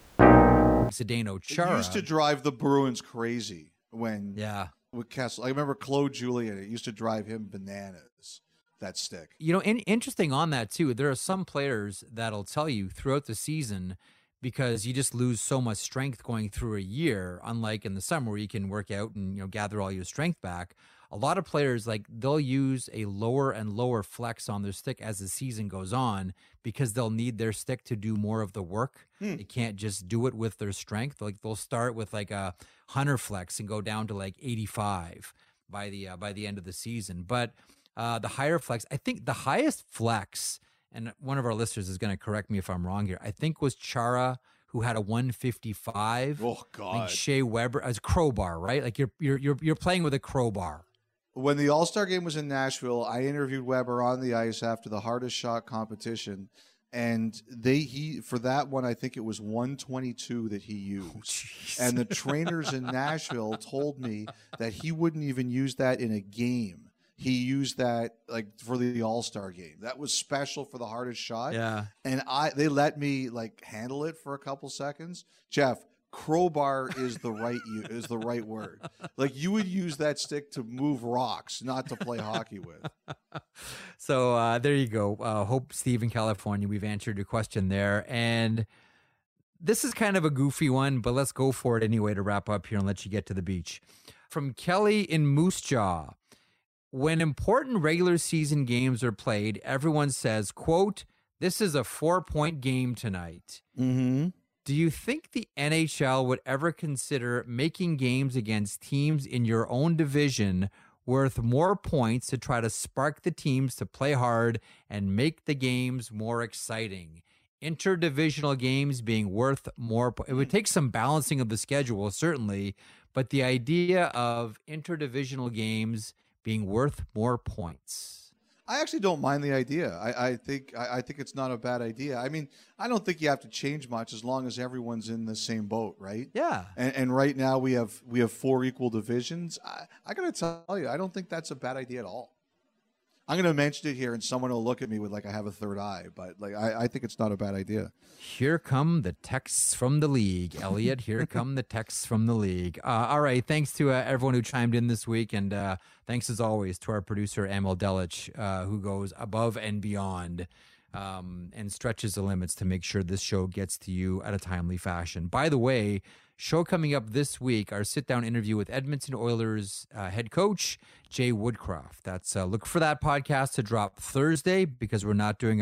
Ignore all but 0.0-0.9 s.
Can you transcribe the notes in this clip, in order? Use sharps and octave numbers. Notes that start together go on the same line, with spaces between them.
B1 A#2 D#4 G4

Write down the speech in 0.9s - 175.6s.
Zdeno Chara It used to drive the Bruins crazy when yeah, with Kessel. I remember Claude Julien. It used to drive him bananas. That stick. You know, in, interesting on that too. There are some players that'll tell you throughout the season because you just lose so much strength going through a year. Unlike in the summer where you can work out and you know gather all your strength back. A lot of players like they'll use a lower and lower flex on their stick as the season goes on because they'll need their stick to do more of the work. They can't just do it with their strength. Like they'll start with like a hunter flex and go down to like 85 by the uh, by the end of the season. But uh, the higher flex, I think the highest flex, and one of our listeners is going to correct me if I'm wrong here. I think was Chara who had a 155. Oh God! think Shea Weber as crowbar, right? Like you're you're you're you're playing with a crowbar. when the All Star game was in Nashville, I interviewed Weber on the ice after the hardest shot competition, and they he for that one I think it was 122 that he used, and the trainers in Nashville told me that he wouldn't even use that in a game. He used that like for the All Star game. That was special for the hardest shot. Yeah. and I they let me like handle it for a couple seconds. Jeff, crowbar is the right is the right word. Like you would use that stick to move rocks, not to play hockey with. So uh, there you go. Uh, hope Steve in California, we've answered your question there. And this is kind of a goofy one, but let's go for it anyway to wrap up here and let you get to the beach. From Kelly in Moose Jaw. When important regular season games are played, everyone says, quote, this is a four point game tonight. Mm-hmm. Do you think the NHL would ever consider making games against teams in your own division worth more points to try to spark the teams to play hard and make the games more exciting? Interdivisional games being worth more. Po- it would take some balancing of the schedule, certainly, but the idea of interdivisional games being worth more points. I actually don't mind the idea. I, I think I, I think it's not a bad idea. I mean, I don't think you have to change much as long as everyone's in the same boat, right? Yeah. And, and right now we have we have four equal divisions. I, I got to tell you, I don't think that's a bad idea at all. I'm going to mention it here, and someone will look at me with like I have a third eye, but like I, I think it's not a bad idea. Here come the texts from the league, Elliotte. Here come the texts from the league. Uh, all right. Thanks to uh, everyone who chimed in this week. And uh, thanks as always to our producer, Emil Delich, uh, who goes above and beyond um, and stretches the limits to make sure this show gets to you at a timely fashion. By the way, show coming up this week, our sit down interview with Edmonton Oilers uh, head coach, Jay Woodcroft. That's uh, look for that podcast to drop Thursday because we're not doing